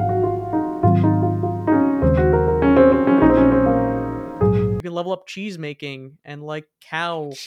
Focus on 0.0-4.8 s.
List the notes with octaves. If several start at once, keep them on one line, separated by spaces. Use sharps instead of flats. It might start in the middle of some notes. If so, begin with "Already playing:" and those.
Already playing: G#1 G#2 F3 F5 F#5
F#4
F4
D#4
G#2 D#3 F#3 C4 F4
D#4
F4
F4
D#4
C#4
D#2 C#3 G#3 C4
F#4
A#4
A#4
C#4
C4
C4
C#4
C#4
A#1 A#2 F3 D#4
C4
C#4
C4
A#3
A#1 G#2 F#3 G#4